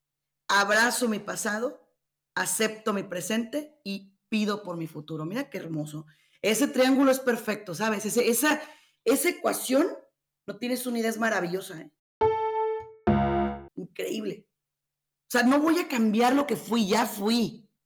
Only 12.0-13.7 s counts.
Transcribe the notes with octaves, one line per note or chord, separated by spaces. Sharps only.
A4
C#2